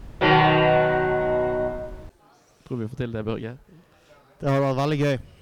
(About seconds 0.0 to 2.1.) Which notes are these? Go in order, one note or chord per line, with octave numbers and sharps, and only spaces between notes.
B2 D#3 F#3